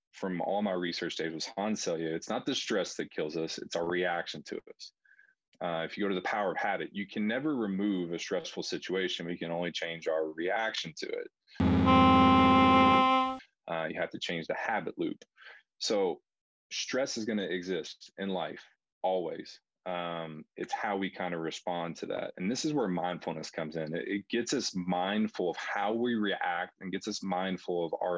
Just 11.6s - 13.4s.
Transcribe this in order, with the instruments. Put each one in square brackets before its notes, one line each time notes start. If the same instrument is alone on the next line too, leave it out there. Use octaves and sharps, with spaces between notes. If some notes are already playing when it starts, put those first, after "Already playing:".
Already playing: [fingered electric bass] F2 G#2
[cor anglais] C4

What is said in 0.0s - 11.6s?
from all my research days was Hans Selye. It's not the stress that kills us; it's our reaction to it. Uh, if you go to the power of habit, you can never remove a stressful situation. We can only change our reaction to it.